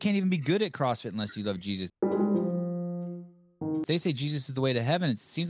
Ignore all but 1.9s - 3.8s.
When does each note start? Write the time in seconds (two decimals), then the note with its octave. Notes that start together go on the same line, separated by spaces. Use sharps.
2.02 G3
2.11 G#3
2.20 G3
2.34 F3
3.61 D#3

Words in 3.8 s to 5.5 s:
They say Jesus is the way to heaven. It seems